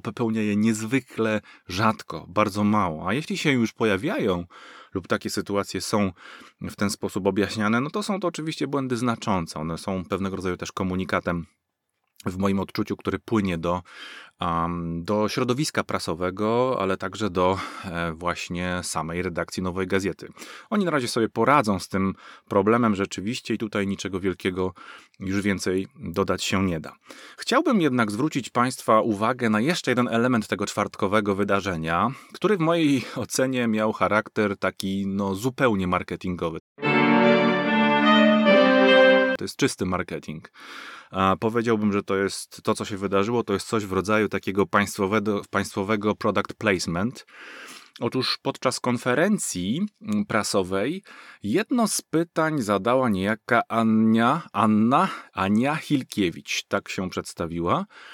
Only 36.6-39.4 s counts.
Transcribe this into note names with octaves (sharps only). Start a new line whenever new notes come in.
D3 F#3 A#3 D4 A4
D5
D3 A3 D4
D#5
G3 C4 D5
C5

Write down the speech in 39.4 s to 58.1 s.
To jest czysty marketing. A powiedziałbym, że to jest to, co się wydarzyło, to jest coś w rodzaju takiego państwowego, państwowego product placement. Otóż podczas konferencji prasowej jedno z pytań zadała niejaka Ania, Anna, Ania Hilkiewicz, tak się przedstawiła.